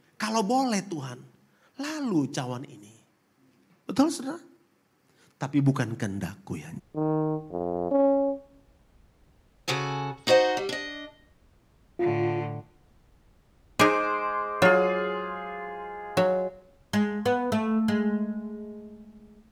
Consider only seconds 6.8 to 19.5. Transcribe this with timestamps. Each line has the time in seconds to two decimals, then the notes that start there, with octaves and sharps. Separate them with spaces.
6.95 D#3
7.51 F2
7.91 C#4
9.68 C#3 F#4 A4 G#5
10.27 D#4 F#4 C5 D#5 F#5
10.57 G3
10.69 D4 D#5
11.99 A2 D3 F4
13.79 G#3 D#4 G#4 C5 D6
14.62 F#3 F4 G#4
16.17 F#3
16.93 G#3
17.26 B3
17.52 A3
17.88 G#3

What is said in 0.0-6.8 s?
kalau boleh Tuhan, lalu cawan ini. Betul saudara? Tapi bukan kehendakku yang